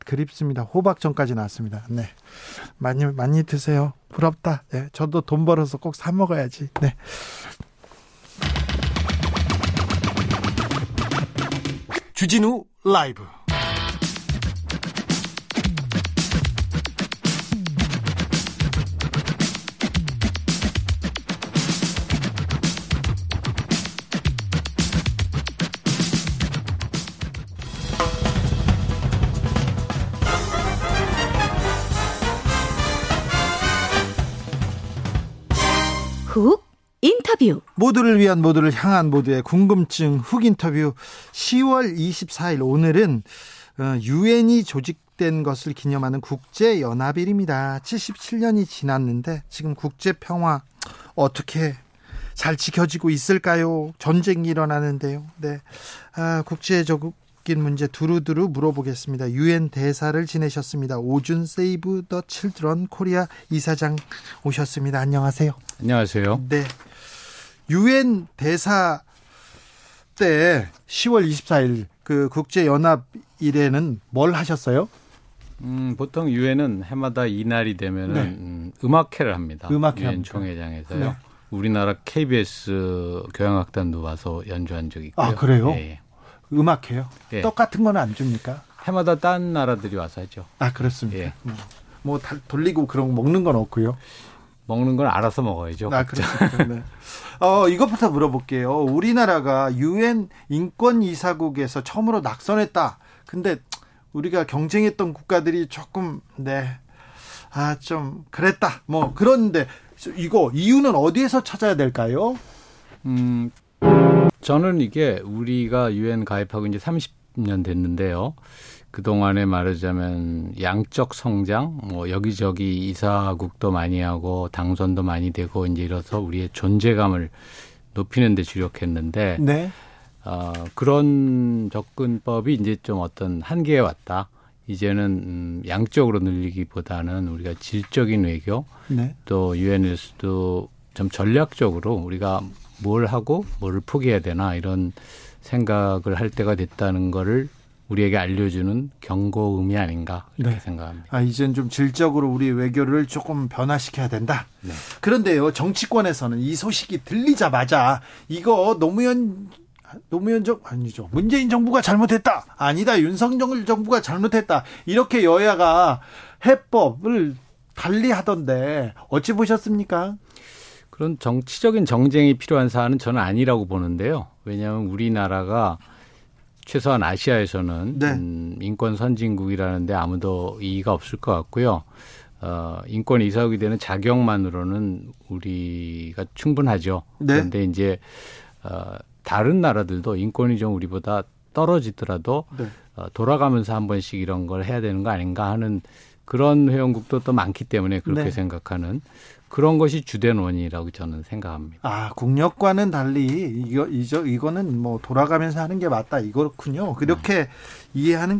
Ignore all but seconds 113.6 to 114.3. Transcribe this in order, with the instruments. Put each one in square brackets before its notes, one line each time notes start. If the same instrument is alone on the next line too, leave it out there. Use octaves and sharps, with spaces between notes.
[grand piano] C#3 E3 G3 [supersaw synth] F3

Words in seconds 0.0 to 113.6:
그립습니다. 호박전까지 나왔습니다. 네. 많이, 많이 드세요. 부럽다. 네. 저도 돈 벌어서 꼭사 먹어야지. 네. 주진우 라이브 훅 인터뷰 모두를 위한 모두를 향한 모두의 궁금증 훅 인터뷰 10월 24일 오늘은 어, 유엔이 조직된 것을 기념하는 국제 연합일입니다. 77년이 지났는데 지금 국제 평화 어떻게 잘 지켜지고 있을까요? 전쟁이 일어나는데요. 네. 아, 국제적 인 문제 두루두루 물어보겠습니다. 유엔 대사를 지내셨습니다. 오준 세이브 더 칠드런 코리아 이사장 오셨습니다. 안녕하세요. 안녕하세요. 네. 유엔 대사 때 10월 24일 그 국제 연합 일에는 뭘 하셨어요? 음, 보통 유엔은 해마다 이날이 되면은 네. 음, 음악회를 합니다. 음악회 유엔 총회장에서요. 네. 우리나라 KBS 교향악단도 와서 연주한 적이 있고요. 아 그래요? 예, 예. 음악회요? 예. 똑같은 거는 안 줍니까? 해마다 딴 나라들이 와서 하죠. 아 그렇습니까? 예. 뭐, 뭐 돌리고 그런 거 먹는 건 없고요. 먹는 건 알아서 먹어야죠. 아, 그렇죠. 네. 어, 이것부터 물어볼게요. 우리나라가 유엔 인권 이사국에서 처음으로 낙선했다. 근데 우리가 경쟁했던 국가들이 조금 네. 아, 좀 그랬다. 뭐 그런데 이거 이유는 어디에서 찾아야 될까요? 음,